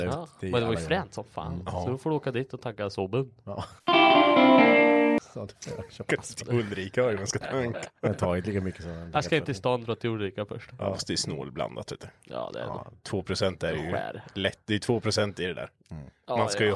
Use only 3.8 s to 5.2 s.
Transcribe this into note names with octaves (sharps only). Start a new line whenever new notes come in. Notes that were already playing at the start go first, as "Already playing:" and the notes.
F4
E4 G4
G4
D4 F4
C4 E4
A#3 D4